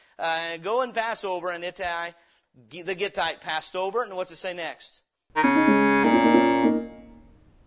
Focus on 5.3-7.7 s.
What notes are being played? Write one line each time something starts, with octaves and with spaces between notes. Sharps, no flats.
D#3
C#3 C#4
D#4
G#3 C#4
A#2 A#3 D#4
C#4 F4
A#3 D#4
C#4 F4
A#3 D#4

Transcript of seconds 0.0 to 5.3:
Uh, go and pass over, and Ittai, the Gittite, passed over, and what's it say next?